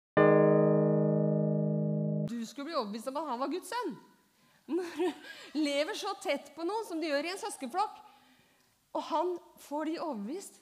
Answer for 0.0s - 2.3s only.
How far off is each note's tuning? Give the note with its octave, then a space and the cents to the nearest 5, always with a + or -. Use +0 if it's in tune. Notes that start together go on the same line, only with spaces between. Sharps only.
D#3 +0 G#3 +0 D5 +30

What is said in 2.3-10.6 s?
du skulle bli overbevist om at han var Guds sønn. Når du lever så tett på noen som du gjør i en søskenflokk, og han får de overbevist,